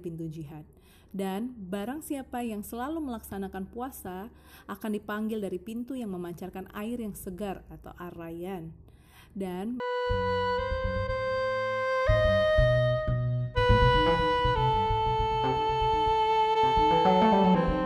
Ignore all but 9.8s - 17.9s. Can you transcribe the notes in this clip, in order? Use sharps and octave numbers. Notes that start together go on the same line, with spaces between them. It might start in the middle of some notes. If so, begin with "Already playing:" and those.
Already playing: B4
F#2
F#2 C5
E2
F#2
G2
A2 C5
A2 D#5
G2
B2
B2
A2 B4
A2
B2
D#3
E3
D#3
B2
C3 A4
G2
A2
B2
A2
B2
C3
D#3
C3
B2
D#3
E3
A4
C3
D#3
E3
F#3
A3
G3
F#3
E3 C4
D#3